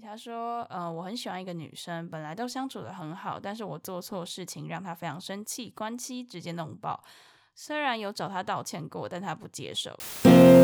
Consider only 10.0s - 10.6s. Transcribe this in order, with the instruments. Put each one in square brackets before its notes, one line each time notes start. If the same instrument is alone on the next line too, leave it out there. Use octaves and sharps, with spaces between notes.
[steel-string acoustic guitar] C3 F3 A#3 C4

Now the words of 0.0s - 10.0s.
她说：“呃，我很喜欢一个女生，本来都相处的很好，但是我做错事情让她非常生气，关机直接弄爆。虽然有找他道歉过，但他不接受。